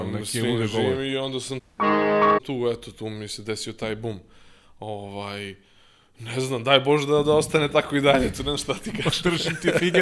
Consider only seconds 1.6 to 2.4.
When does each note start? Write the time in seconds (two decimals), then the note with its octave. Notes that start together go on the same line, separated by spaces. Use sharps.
1.80 G#2 D#3 G#3 C#6
2.22 C#6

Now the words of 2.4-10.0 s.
tu, eto, tu mi se desio taj bum. Ovaj, ne znam, daj Bože da, da ostane tako i dalje, tu nema šta ti kažem. Držim ti fige